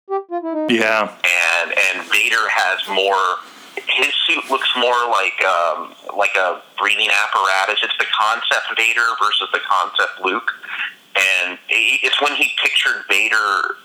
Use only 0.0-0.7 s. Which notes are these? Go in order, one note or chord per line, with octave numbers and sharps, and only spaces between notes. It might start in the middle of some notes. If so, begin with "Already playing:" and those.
G4
F4
E4
D#4